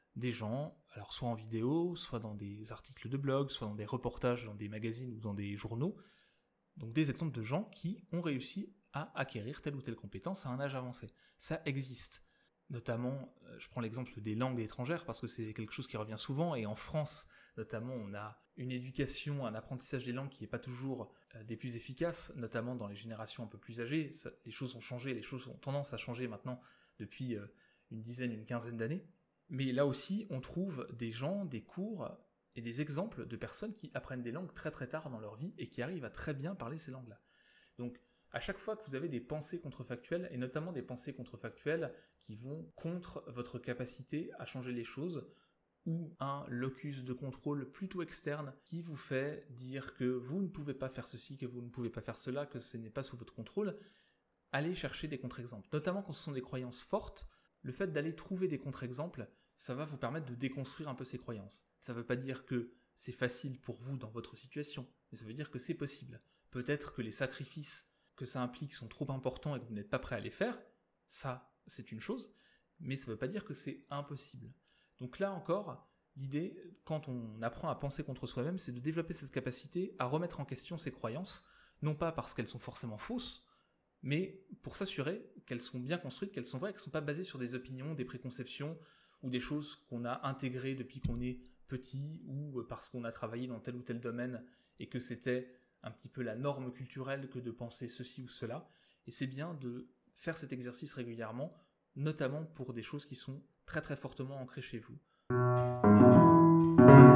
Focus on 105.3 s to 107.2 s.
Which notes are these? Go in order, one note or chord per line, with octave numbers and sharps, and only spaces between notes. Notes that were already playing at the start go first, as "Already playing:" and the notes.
Already playing: B2
G#2
B2
E3
B2
C#3
B2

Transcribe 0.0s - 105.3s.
des gens, alors soit en vidéo, soit dans des articles de blog, soit dans des reportages dans des magazines ou dans des journaux, donc des exemples de gens qui ont réussi à acquérir telle ou telle compétence à un âge avancé. Ça existe. Notamment, euh, je prends l'exemple des langues étrangères parce que c'est quelque chose qui revient souvent et en France, notamment, on a une éducation, un apprentissage des langues qui n'est pas toujours euh, des plus efficaces, notamment dans les générations un peu plus âgées. les choses ont changé, les choses ont tendance à changer maintenant depuis euh, une dizaine, une quinzaine d'années. Mais là aussi, on trouve des gens, des cours et des exemples de personnes qui apprennent des langues très très tard dans leur vie et qui arrivent à très bien parler ces langues-là. Donc, à chaque fois que vous avez des pensées contrefactuelles, et notamment des pensées contrefactuelles qui vont contre votre capacité à changer les choses, ou un locus de contrôle plutôt externe qui vous fait dire que vous ne pouvez pas faire ceci, que vous ne pouvez pas faire cela, que ce n'est pas sous votre contrôle, allez chercher des contre-exemples. Notamment quand ce sont des croyances fortes, le fait d'aller trouver des contre-exemples, ça va vous permettre de déconstruire un peu ces croyances. Ça ne veut pas dire que c'est facile pour vous dans votre situation, mais ça veut dire que c'est possible. Peut-être que les sacrifices que ça implique sont trop importants et que vous n'êtes pas prêt à les faire, ça, c'est une chose, mais ça ne veut pas dire que c'est impossible. Donc là encore, l'idée, quand on apprend à penser contre soi-même, c'est de développer cette capacité à remettre en question ses croyances, non pas parce qu'elles sont forcément fausses, mais pour s'assurer qu'elles sont bien construites, qu'elles sont vraies, qu'elles ne sont pas basées sur des opinions, des préconceptions, ou des choses qu'on a intégrées depuis qu'on est petit, ou parce qu'on a travaillé dans tel ou tel domaine, et que c'était un petit peu la norme culturelle que de penser ceci ou cela. Et c'est bien de faire cet exercice régulièrement, notamment pour des choses qui sont très très fortement ancrées chez vous,